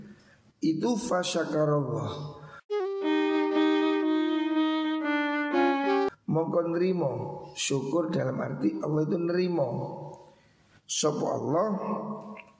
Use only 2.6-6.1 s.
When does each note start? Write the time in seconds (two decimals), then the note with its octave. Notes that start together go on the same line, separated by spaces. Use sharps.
2.70 G#4
2.80 F#4
2.85 G4
3.03 D#4
3.52 D#4
4.03 D#4 F#4
4.19 F4
4.36 E4
4.53 D#4
5.02 D4
5.52 C#4 F4
5.86 G4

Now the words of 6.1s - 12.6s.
mongko nrimo syukur dalam arti Allah itu nerimo sapa Allah